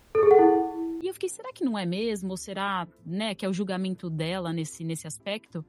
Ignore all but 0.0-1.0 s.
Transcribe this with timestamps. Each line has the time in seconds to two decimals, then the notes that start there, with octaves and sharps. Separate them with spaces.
0.15 A4
0.23 G#4
0.31 F#5
0.39 E4